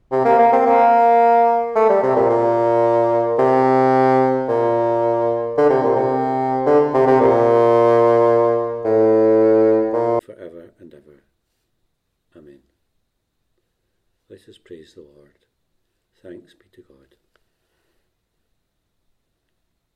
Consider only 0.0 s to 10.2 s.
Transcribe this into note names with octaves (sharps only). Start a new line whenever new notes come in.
C3
A#3
A#3
C4
A#3
A3
G3
C3
A#2
A#2
C3
A#2
D3
C3
A#2
C3
D3
C3
C3
A#2
A2
A#2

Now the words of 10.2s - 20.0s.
for ever and ever. Amen. Let us praise the Lord. Thanks be to God.